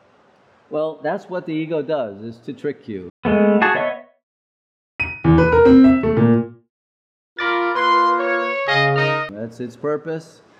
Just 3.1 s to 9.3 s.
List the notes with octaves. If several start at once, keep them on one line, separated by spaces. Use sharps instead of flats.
G#3 A3 B3
F#4 G#4 A5 C#6
B3 C#5 D#5 E5 C#6
D#7
E2
B4
A#4
C4
E5
A3
A#2
F4 A#4 B5 D6 A6
A#3 F4 B4 C6
C#5
C#3 G#4 D#5 F5
D#4 A#4 D#5 D#6 F6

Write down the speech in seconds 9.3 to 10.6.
That's its purpose,